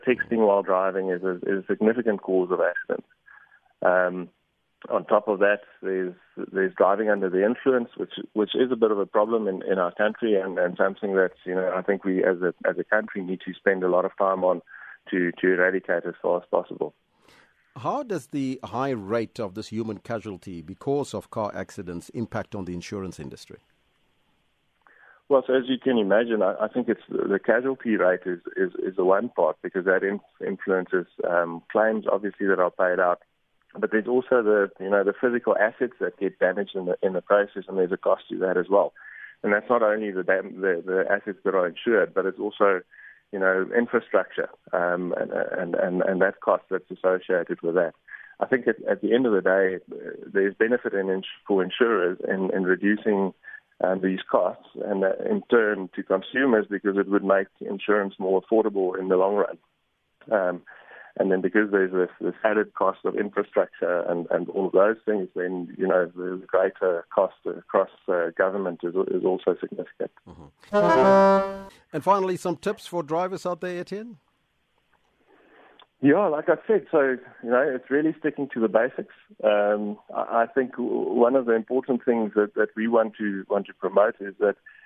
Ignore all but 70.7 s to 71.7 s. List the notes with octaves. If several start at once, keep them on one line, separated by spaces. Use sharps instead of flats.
G#3
F3
E4
C3
G3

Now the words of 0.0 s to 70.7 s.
texting while driving is a, is a significant cause of accidents. Um, on top of that, there's there's driving under the influence, which which is a bit of a problem in, in our country, and, and something that you know I think we as a as a country need to spend a lot of time on to, to eradicate as far as possible. How does the high rate of this human casualty because of car accidents impact on the insurance industry? Well, so as you can imagine, I, I think it's the casualty rate is, is, is the one part because that in, influences um, claims, obviously, that are paid out. But there's also the you know the physical assets that get damaged in the in the process, and there's a cost to that as well. And that's not only the the, the assets that are insured, but it's also you know, infrastructure um, and, and, and, and that cost that's associated with that. I think at, at the end of the day, there's benefit in ins- for insurers in, in reducing um, these costs, and in turn to consumers because it would make insurance more affordable in the long run. Um, and then because there's this, this added cost of infrastructure and, and all of those things, then you know the greater cost across uh, government is, is also significant. Mm-hmm.